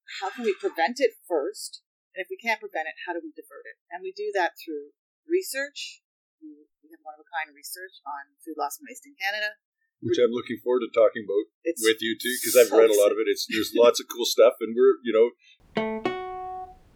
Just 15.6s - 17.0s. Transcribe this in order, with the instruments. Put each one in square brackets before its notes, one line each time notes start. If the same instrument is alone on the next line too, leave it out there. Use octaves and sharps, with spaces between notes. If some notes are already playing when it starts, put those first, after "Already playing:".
[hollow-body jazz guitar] A3
F#4